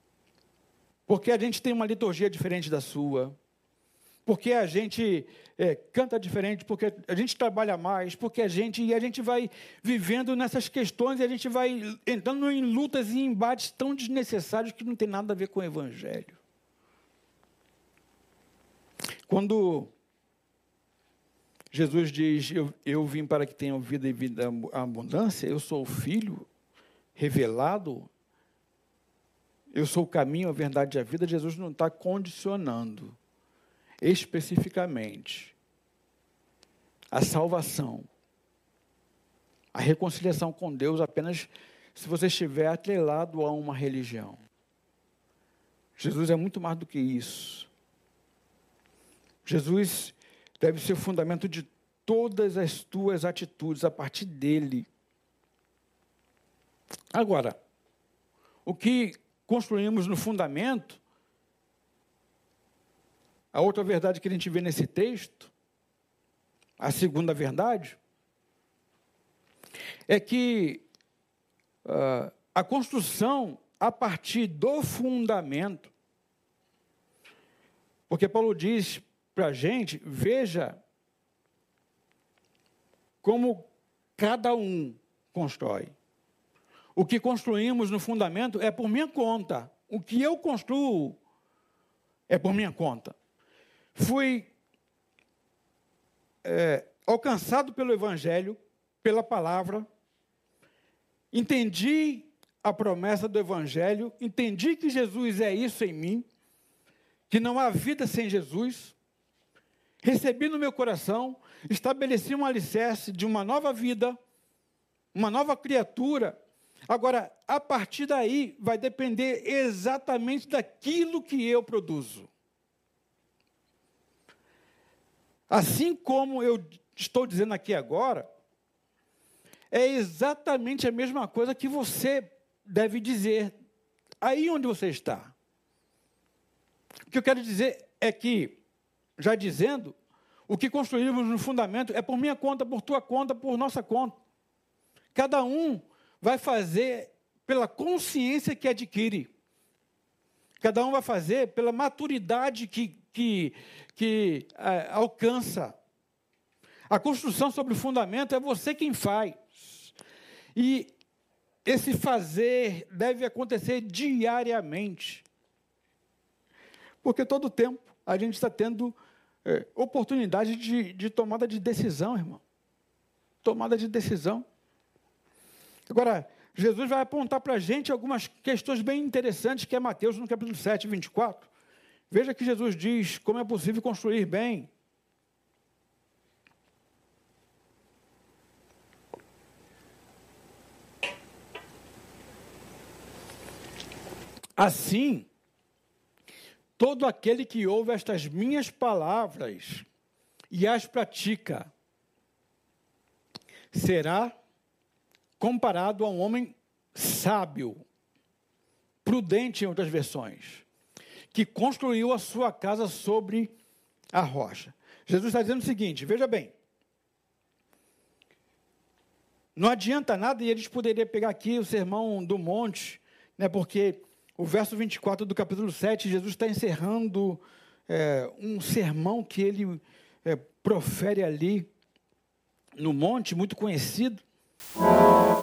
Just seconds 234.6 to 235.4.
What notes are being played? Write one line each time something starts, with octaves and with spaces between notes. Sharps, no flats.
E2 F3 F#3 G#3 A3 E4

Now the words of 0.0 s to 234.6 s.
Porque a gente tem uma liturgia diferente da sua porque a gente é, canta diferente, porque a gente trabalha mais, porque a gente e a gente vai vivendo nessas questões e a gente vai entrando em lutas e embates tão desnecessários que não tem nada a ver com o evangelho. Quando Jesus diz: eu, eu vim para que tenham vida e vida abundância, eu sou o Filho revelado, eu sou o caminho, a verdade e a vida. Jesus não está condicionando especificamente a salvação, a reconciliação com Deus apenas se você estiver atrelado a uma religião. Jesus é muito mais do que isso. Jesus deve ser o fundamento de todas as tuas atitudes a partir dele. Agora, o que construímos no fundamento a outra verdade que a gente vê nesse texto, a segunda verdade, é que uh, a construção a partir do fundamento, porque Paulo diz para a gente: veja como cada um constrói. O que construímos no fundamento é por minha conta. O que eu construo é por minha conta fui é, alcançado pelo Evangelho, pela palavra, entendi a promessa do Evangelho, entendi que Jesus é isso em mim, que não há vida sem Jesus, recebi no meu coração, estabeleci um alicerce de uma nova vida, uma nova criatura. Agora, a partir daí, vai depender exatamente daquilo que eu produzo. Assim como eu estou dizendo aqui agora, é exatamente a mesma coisa que você deve dizer aí onde você está. O que eu quero dizer é que, já dizendo, o que construímos no fundamento é por minha conta, por tua conta, por nossa conta. Cada um vai fazer pela consciência que adquire. Cada um vai fazer pela maturidade que, que, que é, alcança. A construção sobre o fundamento é você quem faz. E esse fazer deve acontecer diariamente. Porque todo tempo a gente está tendo é, oportunidade de, de tomada de decisão, irmão. Tomada de decisão. Agora, Jesus vai apontar para a gente algumas questões bem interessantes que é Mateus no capítulo 7, 24. Veja que Jesus diz como é possível construir bem. Assim, todo aquele que ouve estas minhas palavras e as pratica, será comparado a um homem sábio, prudente em outras versões, que construiu a sua casa sobre a rocha. Jesus está dizendo o seguinte: veja bem, não adianta nada, e eles poderiam pegar aqui o sermão do monte, né, porque o verso 24 do capítulo 7, Jesus está encerrando é, um sermão que ele é, profere ali no monte, muito conhecido,